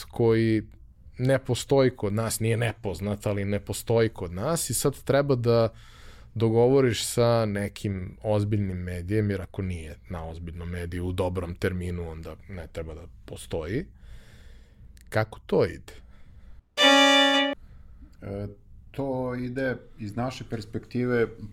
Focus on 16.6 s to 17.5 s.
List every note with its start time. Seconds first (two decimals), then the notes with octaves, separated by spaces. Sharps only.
16.78 C#4 D5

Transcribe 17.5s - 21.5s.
E, to ide iz naše perspektive,